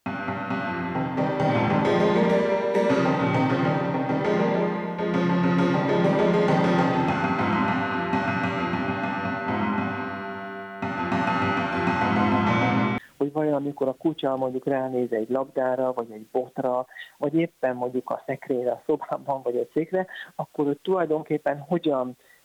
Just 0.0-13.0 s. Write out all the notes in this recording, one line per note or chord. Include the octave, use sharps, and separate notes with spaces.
G2
G2
G2
F2
F2
C3 D#3
D#3 G3
D#3 G3
A#2
F2 G#2
D#3 G3
F3 G#3
F3 G#3
G3 A#3
G3 A#3
G3 A#3
C#3 F3
C3 D#3
A#2 C#3
C3 D#3
C#3 F3
D#3 G3
C3 D#3
D#3 G3
F3 G#3
G3 A#3
F3 G#3
F3 G#3
C#3 F3
C#3 F3
C#3 F3
C#3 F3
D#3 G3
F3 G#3
D#3 G3
F3 G#3
F3 G#3
D#3 G3
C#3 F3
C3 D#3
F2
G2
G2
F2 G#2
G2
G2
F2
G2
G2
G2
F2
G2
G2
G2
G2
F2 G#2
G2
G2
G2
F2
G2
G2
G2
G2
F2
G2
F2 G#2
F2 G#2
F2 G#2
G2 A#2
G#2 C3
A#2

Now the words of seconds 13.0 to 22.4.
hogy vajon amikor a kutya mondjuk ránéz egy labdára, vagy egy botra, vagy éppen mondjuk a szekrényre a szobában, vagy egy székre, akkor ő tulajdonképpen hogyan